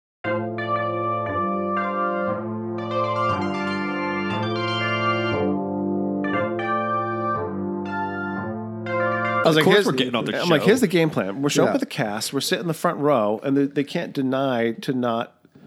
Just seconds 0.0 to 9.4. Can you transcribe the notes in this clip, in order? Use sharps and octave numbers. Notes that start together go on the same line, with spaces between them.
A2 F3 C5 F5
D5
D5
G2 F3 D5
C5 F5
A2 F3
D5
C5
D5
C6 F6
G2 D3 F3 D6 G6
C6 F6
A5 D6
C6 F6
A2 F3 A5 D6
D6 G6
C6 F6
C6 F6
D5
G2 D3 F3
D5
A2 F3 C5 F5
D5 G5
G2 D3 F3
F5 A5
A2 F3
C5 F5
D5
D5
C5 F5